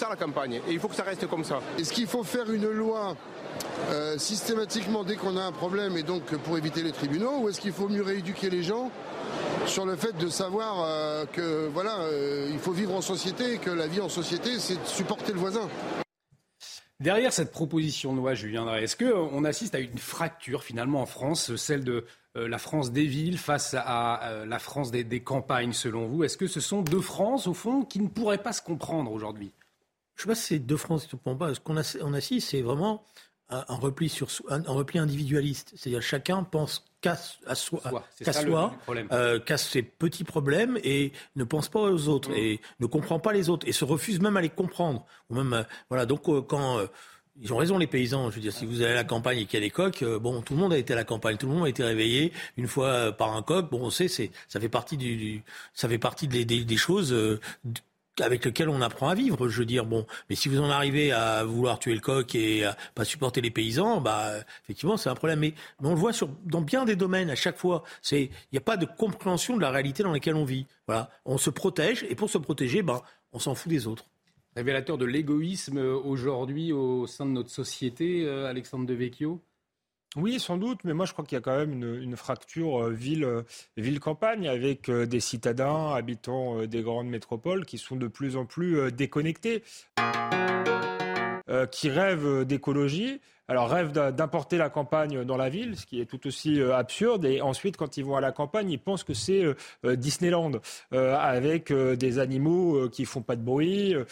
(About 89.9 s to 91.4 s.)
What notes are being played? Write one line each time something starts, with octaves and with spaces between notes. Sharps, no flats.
A#2 G#4
A#2
F#3
A#2
F#3 A#4
F#3
F#3
A#2